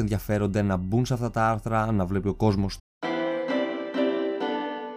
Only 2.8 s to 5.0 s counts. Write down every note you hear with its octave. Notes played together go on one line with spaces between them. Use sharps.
E3 B3 E4 G4 C5
C4 E4 G4 D5
C4 E4 G4 D5
B3 D4 A4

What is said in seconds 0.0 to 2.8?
ενδιαφέρονται να μπουν σε αυτά τα άρθρα, να βλέπει ο κόσμος